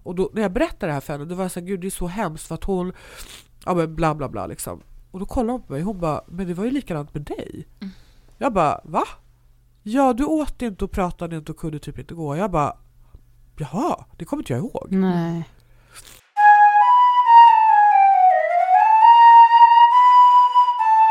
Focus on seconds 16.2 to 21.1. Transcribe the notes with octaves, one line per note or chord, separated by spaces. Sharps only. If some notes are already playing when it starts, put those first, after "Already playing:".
G#5
B5
A#5
A5
G#5
G5
F#5
D#5
E5
F5
F#5
G#5
A5
A#5
B5
A5